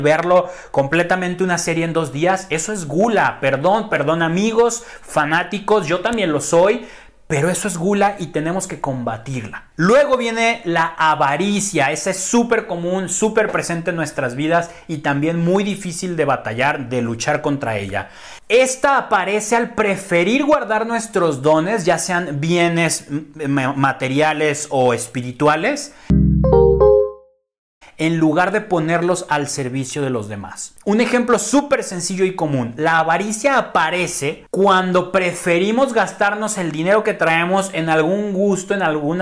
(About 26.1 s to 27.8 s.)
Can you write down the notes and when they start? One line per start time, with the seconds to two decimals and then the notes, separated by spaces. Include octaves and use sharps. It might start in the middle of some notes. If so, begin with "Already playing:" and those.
Already playing: C2 C3 D#3 G3
26.44 C5
26.52 G4 A#4
26.80 G#4 C5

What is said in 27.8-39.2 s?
en lugar de ponerlos al servicio de los demás. Un ejemplo súper sencillo y común. La avaricia aparece cuando preferimos gastarnos el dinero que traemos en algún gusto, en algún